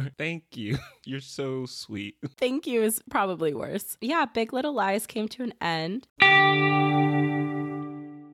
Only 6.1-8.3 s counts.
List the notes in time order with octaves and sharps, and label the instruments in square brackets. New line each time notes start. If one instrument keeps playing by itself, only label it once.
[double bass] D3 [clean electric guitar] G4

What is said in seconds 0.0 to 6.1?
Thank you. You're so sweet. Thank you is probably worse. Yeah, Big Little Lies came to an end.